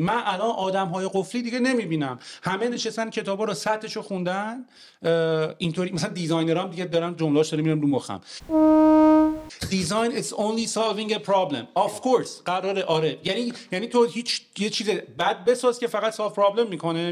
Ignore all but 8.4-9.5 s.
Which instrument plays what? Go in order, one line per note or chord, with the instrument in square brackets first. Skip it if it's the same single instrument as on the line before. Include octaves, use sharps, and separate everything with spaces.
[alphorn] D#4